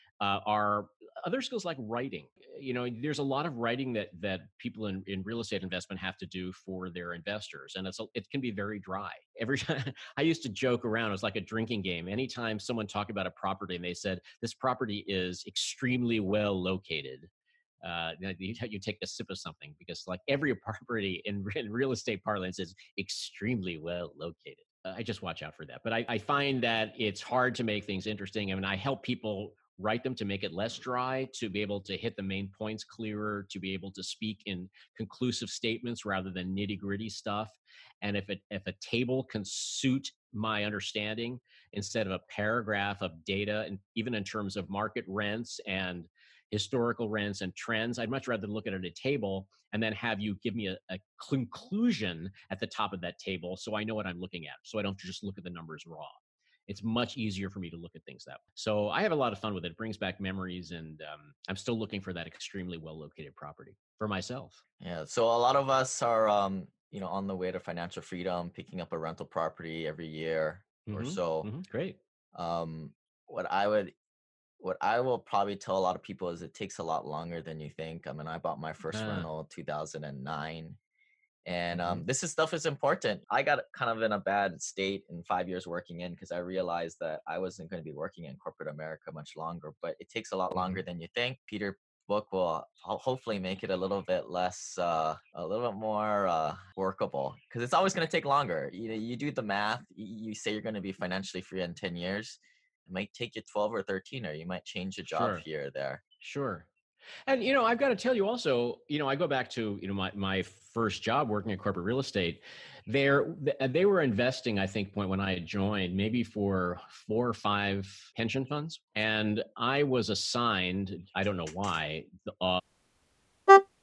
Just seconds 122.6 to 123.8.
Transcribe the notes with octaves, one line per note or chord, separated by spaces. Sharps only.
G4